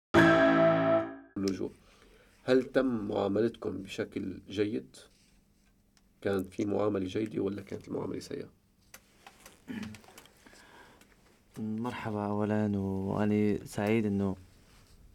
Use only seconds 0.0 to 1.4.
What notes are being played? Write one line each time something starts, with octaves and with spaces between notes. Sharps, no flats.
A1 E4 E5 G6 G#6